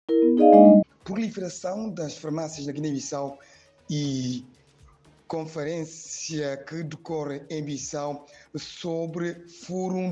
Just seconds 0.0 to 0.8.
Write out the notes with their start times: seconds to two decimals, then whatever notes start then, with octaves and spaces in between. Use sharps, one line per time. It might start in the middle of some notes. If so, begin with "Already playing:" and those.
0.09 E4 A#4
0.22 B3
0.37 D#4 G#4 D5 D#5 F5
0.53 G#3 A#3 D4 D#4 D#5
0.65 G3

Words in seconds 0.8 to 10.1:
proliferação das farmácias na Guiné-Bissau e conferência que decorre em Bissau sobre Fórum